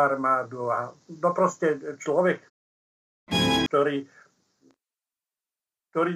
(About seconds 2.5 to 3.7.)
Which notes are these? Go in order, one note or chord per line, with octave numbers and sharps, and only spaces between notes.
D2 F3 G3 C4 E4 G#5 G#6